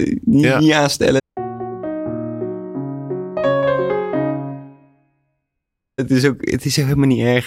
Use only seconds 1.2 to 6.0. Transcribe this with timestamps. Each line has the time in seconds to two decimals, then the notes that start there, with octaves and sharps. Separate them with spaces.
1.37 A#2 F#4
1.60 F#4
1.72 F#3
1.83 D#4
2.06 A#2
2.41 F#3
2.75 C#3
3.10 F#3
3.37 D#5
3.44 C#3 C#5
3.63 C#5
3.67 C5
3.79 F#3
3.90 G#4
4.13 C#3 D#4